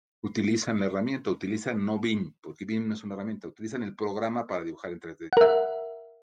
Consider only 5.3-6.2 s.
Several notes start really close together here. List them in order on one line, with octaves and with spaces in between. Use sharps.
F#5 A#4 E5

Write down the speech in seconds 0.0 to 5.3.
utilizan la herramienta, utilizan no BIM, porque BIM no es una herramienta, utilizan el programa para dibujar en 3D.